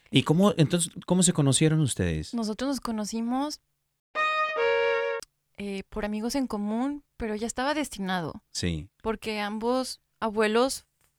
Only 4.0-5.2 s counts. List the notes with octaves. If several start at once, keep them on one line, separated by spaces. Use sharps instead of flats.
D#5
A#4 C#5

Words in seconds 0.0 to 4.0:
¿Y cómo, entonces, cómo se conocieron ustedes? Nosotros nos conocimos